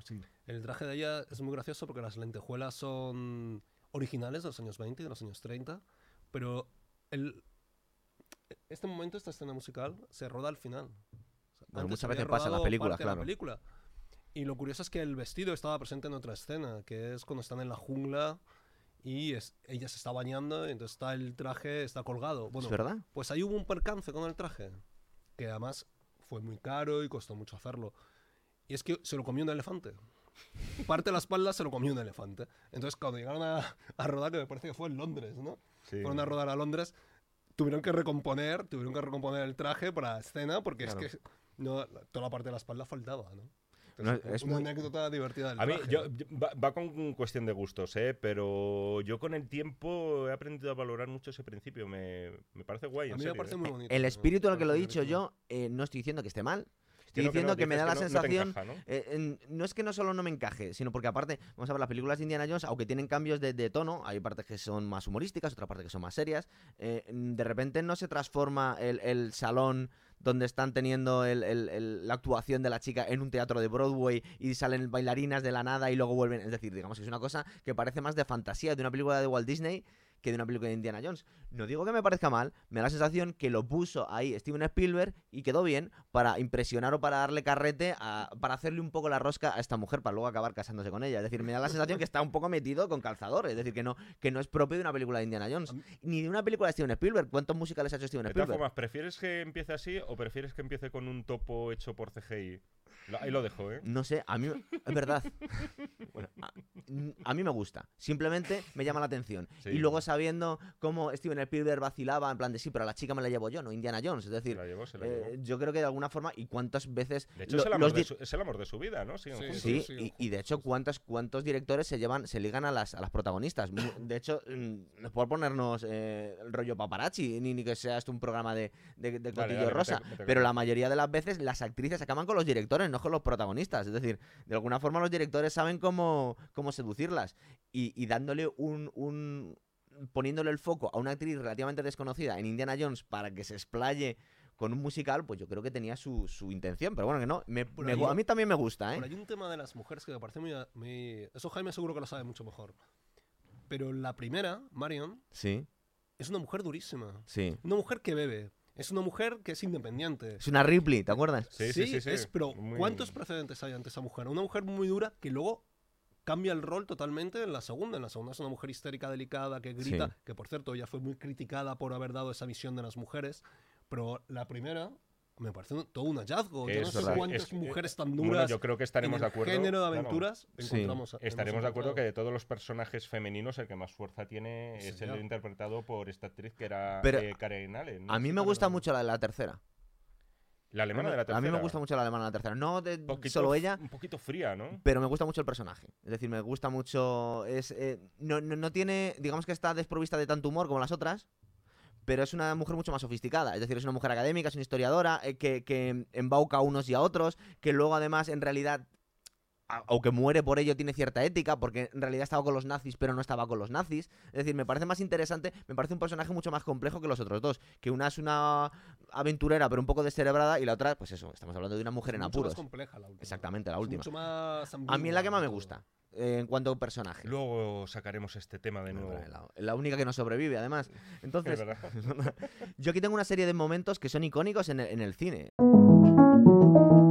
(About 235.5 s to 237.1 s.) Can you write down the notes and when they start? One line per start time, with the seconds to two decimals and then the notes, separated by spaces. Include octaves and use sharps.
235.59 B3
235.73 G#2
235.88 E3
236.03 E4
236.18 C#4
236.32 A#2
236.46 F#3
236.61 E3
236.75 D#4
236.90 E3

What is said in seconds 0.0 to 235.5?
El traje de ella es muy gracioso porque las lentejuelas son originales de los años 20 y de los años 30, pero el, este momento, esta escena musical, se roda al final. O sea, Bueno, muchas veces pasa en las películas, de la claro. película. Y lo curioso es que el vestido estaba presente en otra escena, que es cuando están en la jungla y es- ella se está bañando, y entonces está el traje, está colgado. Bueno, ¿Es verdad? pues ahí hubo un percance con el traje, que además fue muy caro y costó mucho hacerlo. Y es que se lo comió un elefante. Parte de la espalda se lo comió un elefante. Entonces, cuando llegaron a, a rodar, que me parece que fue en Londres, ¿no? Sí. Fueron a rodar a Londres, tuvieron que recomponer, tuvieron que recomponer el traje para la escena, porque Claro. es que No, toda la parte de la espalda faltaba, ¿no? No, es una muy- anécdota divertida del A mí, traje. yo, yo- va, va con cuestión de gustos, ¿eh? Pero yo con el tiempo he aprendido a valorar mucho ese principio. Me, me parece guay, A en mí me parece ¿eh? muy bonito. El espíritu al que lo he dicho yo, eh, no estoy diciendo que esté mal. Estoy que diciendo no, que me dices da la no- no te sensación. encaja, ¿no? eh, en- no es que no solo no me encaje, sino porque aparte, vamos a ver, las películas de Indiana Jones, aunque tienen cambios de, de tono, hay partes que son más humorísticas, otra parte que son más serias, eh, de repente no se transforma el, el salón donde están teniendo el- el- el- la actuación de la chica en un teatro de Broadway y salen bailarinas de la nada y luego vuelven. Es decir, digamos que es una cosa que parece más de fantasía de una película de Walt Disney que de una película de Indiana Jones. No digo que me parezca mal, me da la sensación que lo puso ahí Steven Spielberg y quedó bien para impresionar o para darle carrete, a- para hacerle un poco la rosca a esta mujer para luego acabar casándose con ella. Es decir, me da la sensación que está un poco metido con calzador, es decir, que no, que no es propio de una película de Indiana Jones, ni de una película de Steven Spielberg. ¿Cuántos musicales ha hecho Steven De todas Spielberg? formas, ¿prefieres que empiece así o prefieres que empiece con un topo hecho por CGI? Ahí lo dejo, ¿eh? No sé, a mí es verdad. Bueno, a, a mí me gusta. Simplemente me llama la atención. Sí. Y luego sabiendo cómo Steven Spielberg vacilaba en plan de sí, pero a la chica me la llevo yo, no Indiana Jones. Es decir, Se la llevó, se la eh, yo creo que de alguna forma y cuántas veces De hecho, lo- es, el amor los de su, es el amor de su vida, ¿no? Siguen Sí, juntos. Sí, sí, y, y de hecho, ¿cuántos, cuántos directores se llevan, se ligan a las, a las protagonistas? De hecho, mm, no es por ponernos eh, el rollo paparazzi, ni, ni que sea esto un programa de, de, de Dale, cotillo dale, rosa. mete- mete pero la mayoría de las veces las actrices acaban con los directores, no con los protagonistas. Es decir, de alguna forma los directores saben cómo, cómo seducirlas. Y, y dándole un, un. Poniéndole el foco a una actriz relativamente desconocida en Indiana Jones para que se explaye con un musical, pues yo creo que tenía su, su intención. Pero bueno, que no. me- a mí también me gusta, ¿eh? Por ahí un tema de las mujeres que me parece muy, muy- Eso Jaime seguro que lo sabe mucho mejor. Pero la primera, Marion, Sí, es una mujer durísima. sí. Una mujer que bebe. Es una mujer que es independiente. Es una Ripley, ¿te acuerdas? Sí, sí, sí, sí. Es, pero Muy- ¿cuántos precedentes hay ante esa mujer? Una mujer muy dura que luego cambia el rol totalmente en la segunda. En la segunda es una mujer histérica, delicada, que grita, Sí. que por cierto ella fue muy criticada por haber dado esa visión de las mujeres. Pero la primera me parece un- todo un hallazgo. Yo no sé verdad. cuántas es que- mujeres tan Bueno, duras yo creo que estaremos en de acuerdo. género de claro. aventuras Sí. encontramos. Estaremos de acuerdo que de todos los personajes femeninos el que más fuerza tiene Sí, es el interpretado por esta actriz que era Pero eh, Karen Allen. ¿no? A mí me gusta mucho la de la tercera. La alemana de la tercera. A mí me gusta mucho la alemana de la tercera. No de Un poquito solo ella, Un poquito fría, ¿no? pero me gusta mucho el personaje. Es decir, me gusta mucho. Es, eh, no, no, no tiene. Digamos que está desprovista de tanto humor como las otras. Pero es una mujer mucho más sofisticada. Es decir, es una mujer académica, es una historiadora, eh, que, que embauca a unos y a otros, que luego además en realidad aunque muere por ello, tiene cierta ética, porque en realidad estaba con los nazis, pero no estaba con los nazis. Es decir, me parece más interesante, me parece un personaje mucho más complejo que los otros dos. Que una es una aventurera, pero un poco descerebrada, y la otra, pues eso, estamos hablando de una mujer Es en mucho más apuros. compleja la última. Exactamente, la última. mucho más A mí es la que más me gusta, eh, en cuanto a personaje. Luego sacaremos este tema de nuevo. La, la única que no sobrevive, además. Es Entonces, yo aquí tengo una serie de momentos que son icónicos en el, en el cine.